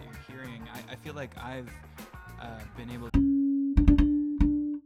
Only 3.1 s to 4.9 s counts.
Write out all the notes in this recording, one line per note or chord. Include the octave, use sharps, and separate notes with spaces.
C#4
D4
D4
D4
D4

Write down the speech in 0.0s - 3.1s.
that you're hearing. I, I feel like I've uh, been able